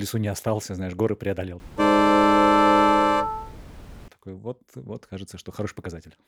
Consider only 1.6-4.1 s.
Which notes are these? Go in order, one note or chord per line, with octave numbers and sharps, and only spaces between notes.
G#2 A4 C5 D5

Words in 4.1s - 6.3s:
Такой вот, вот кажется, что хороший показатель.